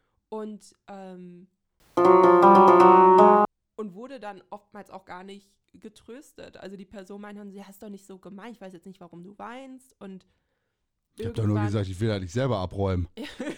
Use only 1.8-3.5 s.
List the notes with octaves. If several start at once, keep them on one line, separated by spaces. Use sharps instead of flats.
F3
F#3
F3
G3
F#3
F3
F#3
G#3